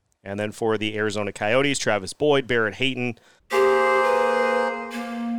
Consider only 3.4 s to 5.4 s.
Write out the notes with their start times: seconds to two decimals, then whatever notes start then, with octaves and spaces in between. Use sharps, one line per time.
3.52 A#3 G4 G#4 C5
4.03 B4
4.92 A#3